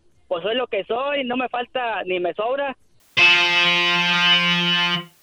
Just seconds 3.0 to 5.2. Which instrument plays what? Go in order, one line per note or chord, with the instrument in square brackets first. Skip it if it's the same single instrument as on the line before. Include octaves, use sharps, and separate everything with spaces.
[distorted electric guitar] F3 C5